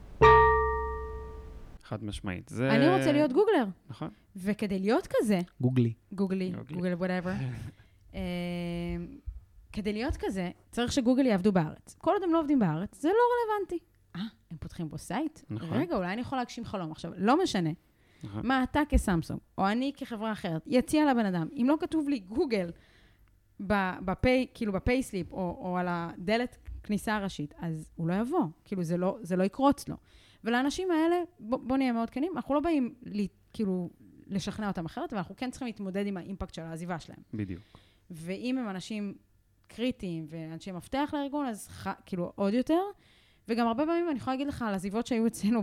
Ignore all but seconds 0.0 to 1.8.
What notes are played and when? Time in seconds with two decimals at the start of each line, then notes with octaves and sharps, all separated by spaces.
0.21 C2 A4 A#5 D6 A#6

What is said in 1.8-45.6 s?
חד משמעית. זה... אני רוצה להיות גוגלר. נכון. וכדי להיות כזה... Googly. Googly, גוגל, whatever. אה, כדי להיות כזה, צריך שגוגל יעבדו בארץ. כל עוד הם לא עובדים בארץ, זה לא רלוונטי. אה, הם פותחים פה site? נכון. רגע, אולי אני יכול להגשים חלום. עכשיו, לא משנה. נכון. מה אתה כסמסונג, או אני כחברה אחרת, יציע לבן אדם, אם לא כתוב לי גוגל ב pay, כאילו ב payslip, או, או על הדלת כניסה הראשית, אז הוא לא יבוא, כאילו זה לא, זה לא יקרוץ לו. ולאנשים האלה, בוא, בוא נהיה מאוד כנים, אנחנו לא באים לי, כאילו לשכנע אותם אחרת, אבל אנחנו כן צריכים להתמודד עם האימפקט של העזיבה שלהם. בדיוק. ואם הם אנשים קריטיים ואנשי מפתח לארגון, אז ח, כאילו עוד יותר. וגם הרבה פעמים אני יכולה להגיד לך על עזיבות שהיו אצלנו